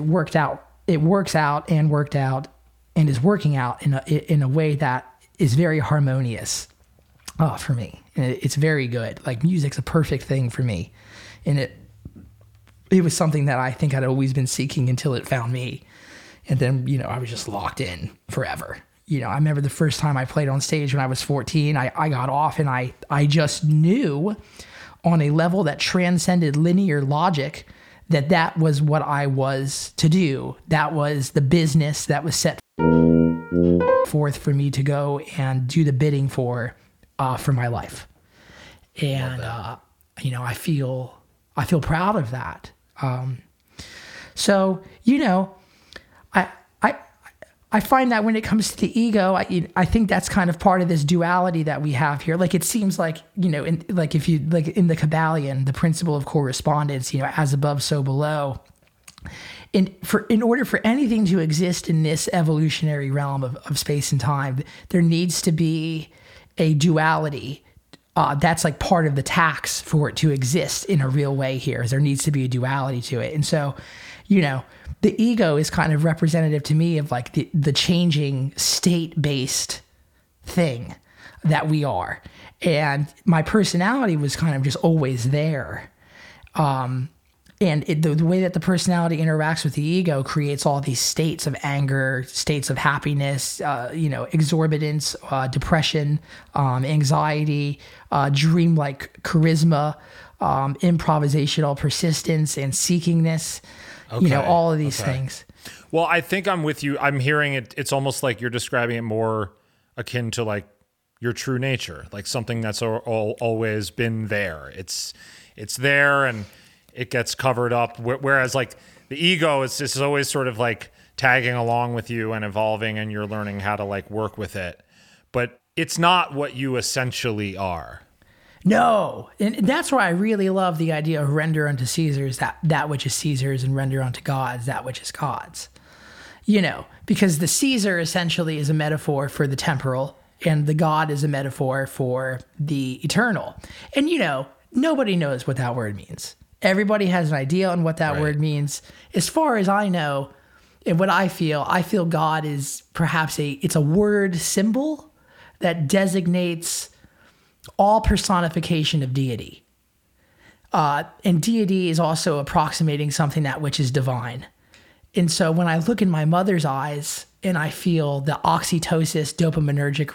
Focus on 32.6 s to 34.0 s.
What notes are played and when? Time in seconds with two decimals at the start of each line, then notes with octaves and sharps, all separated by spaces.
32.79 E2 A#4
33.52 F2
33.80 B4
33.88 C5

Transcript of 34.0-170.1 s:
forth for me to go and do the bidding for uh, for my life. And uh, you know, I feel I feel proud of that. Um, so you know, I I I find that when it comes to the ego, I I think that's kind of part of this duality that we have here. Like it seems like you know, in, like if you like in the Kybalion, the principle of correspondence, you know, as above, so below. In for in order for anything to exist in this evolutionary realm of, of space and time, there needs to be a duality. Uh, that's like part of the tax for it to exist in a real way here. Is there needs to be a duality to it. And so you know the ego is kind of representative to me of like the, the changing state based thing that we are. And my personality was kind of just always there. Um, and it, the, the, way that the personality interacts with the ego creates all these states of anger states of happiness uh, you know exorbitance uh, depression um, anxiety uh, dreamlike charisma um, improvisational persistence and seekingness okay. you know all of these okay. things well i think i'm with you i'm hearing it it's almost like you're describing it more akin to like your true nature like something that's all, all, always been there it's it's there and it gets covered up. Whereas like the ego is just always sort of like tagging along with you and evolving, and you're learning how to like work with it. But it's not what you essentially are. No, and that's why I really love the idea of render unto Caesar's that that which is Caesar's, and render unto God's that which is God's. You know, because the Caesar essentially is a metaphor for the temporal, and the God is a metaphor for the eternal. And you know, nobody knows what that word means. Everybody has an idea on what that right. word means. As far as I know, and what I feel, I feel God is perhaps a it's a word symbol that designates all personification of deity. Uh, and deity is also approximating something that which is divine. And so when I look in my mother's eyes and I feel the oxytocin dopaminergic